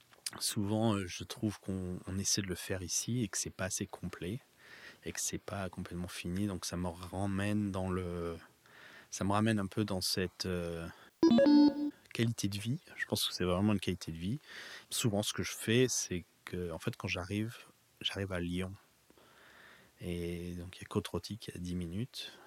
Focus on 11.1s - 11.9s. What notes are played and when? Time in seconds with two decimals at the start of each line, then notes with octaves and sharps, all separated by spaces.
11.23 E4
11.31 A#3
11.38 C#5
11.46 D4